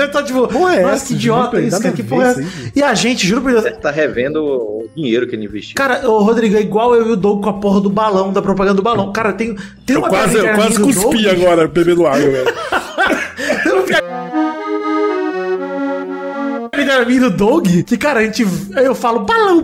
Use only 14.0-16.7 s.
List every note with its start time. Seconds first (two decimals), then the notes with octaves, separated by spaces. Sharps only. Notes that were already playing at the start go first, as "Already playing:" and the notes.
Already playing: F3
14.08 B3
14.33 D#4
14.58 G#4
14.83 D#4
15.09 F#4
15.33 F#3
15.58 C#4
15.83 F#3
16.08 C#4
16.33 A#3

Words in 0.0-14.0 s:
deve estar tipo, Porra é nossa, essa, que idiota isso, cara, que porra é essa? E a gente, juro por Deus. Tá revendo o dinheiro que ele investiu. Cara, o Rodrigo é igual eu e o Doug com a porra do balão, da propaganda do balão. Cara, tem, tem Eu uma quase, eu quase cuspi Doug. agora bebendo água, velho. Tem